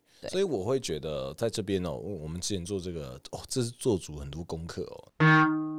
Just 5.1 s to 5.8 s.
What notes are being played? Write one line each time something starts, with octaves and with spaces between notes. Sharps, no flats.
D#3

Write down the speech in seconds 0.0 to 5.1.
对所以我会觉得在这边哦，我们之前做这个哦，这是做足很多功课哦。